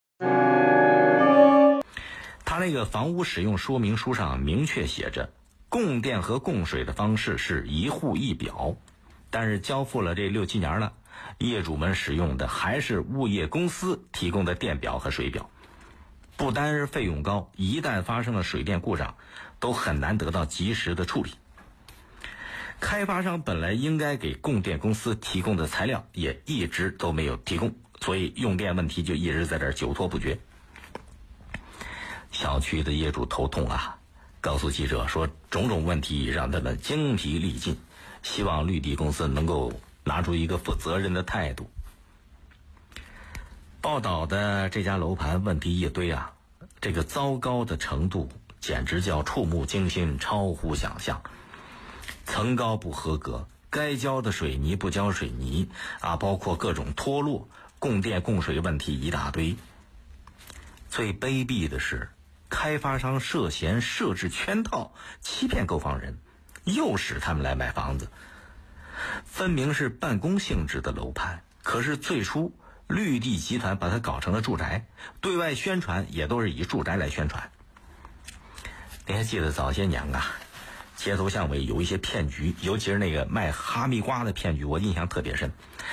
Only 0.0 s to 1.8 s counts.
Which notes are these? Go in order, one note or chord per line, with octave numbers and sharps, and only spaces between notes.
C3 D#3 F3 F#3 D4 G#5
C#4 D5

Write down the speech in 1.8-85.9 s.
他那个房屋使用说明书上明确写着，供电和供水的方式是一户一表，但是交付了这六七年了，业主们使用的还是物业公司提供的电表和水表，不单是费用高，一旦发生了水电故障，都很难得到及时的处理。开发商本来应该给供电公司提供的材料也一直都没有提供，所以用电问题就一直在这儿久拖不决。小区的业主头痛啊，告诉记者说，种种问题让他们精疲力尽，希望绿地公司能够拿出一个负责任的态度。报道的这家楼盘问题一堆啊，这个糟糕的程度简直叫触目惊心，超乎想象。层高不合格，该浇的水泥不浇水泥啊，包括各种脱落、供电供水问题一大堆。最卑鄙的是，开发商涉嫌设置圈套，欺骗购房人，诱使他们来买房子。分明是办公性质的楼盘，可是最初绿地集团把它搞成了住宅，对外宣传也都是以住宅来宣传。你还记得早些年啊？街头巷尾有一些骗局，尤其是那个卖哈密瓜的骗局，我印象特别深。